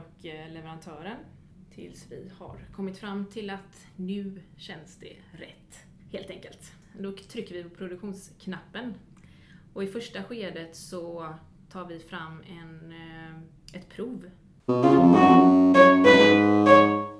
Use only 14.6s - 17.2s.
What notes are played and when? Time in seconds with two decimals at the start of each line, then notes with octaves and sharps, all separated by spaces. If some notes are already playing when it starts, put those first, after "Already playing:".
14.68 B2
14.83 C#3 F4
14.99 F2
15.13 G#2 F#4
15.20 F#2
15.28 F2
15.36 F#2
15.74 F#2 C#5
16.05 G#2 B4
16.13 F#2
16.20 G#2
16.66 C#5